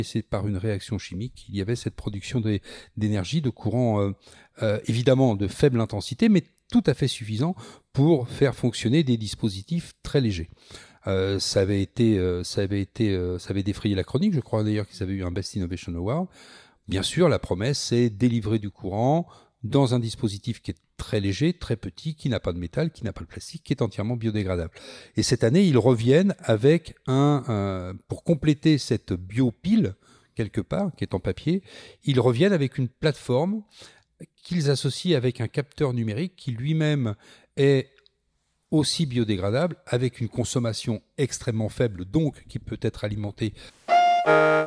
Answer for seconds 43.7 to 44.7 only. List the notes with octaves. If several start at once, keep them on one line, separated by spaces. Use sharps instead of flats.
F5
D#3 G#4